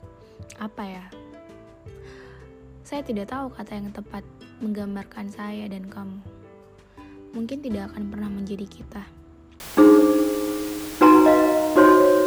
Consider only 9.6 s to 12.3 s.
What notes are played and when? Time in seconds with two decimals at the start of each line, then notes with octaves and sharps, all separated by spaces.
9.77 D4 D#4 G#4 C5
11.01 D#4 F#4 B4 G#5 A#5 C6
11.26 D#5 F5
11.76 D#4 F#4 C5 C#5 C6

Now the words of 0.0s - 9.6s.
apa ya? Saya tidak tahu kata yang tepat menggambarkan saya dan kamu. Mungkin tidak akan pernah menjadi kita.